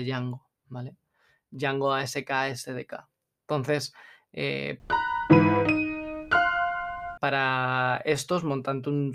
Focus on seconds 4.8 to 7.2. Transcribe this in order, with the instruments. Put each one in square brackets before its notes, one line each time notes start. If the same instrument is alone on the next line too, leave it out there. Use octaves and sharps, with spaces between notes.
[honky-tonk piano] A#5 B5 F#6
G#2 E3 B4 B5 D#7
D#4 D#7
F5 C6 F6 F#6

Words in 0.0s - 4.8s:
Django, ¿vale? Django ASK SDK. Entonces, eh,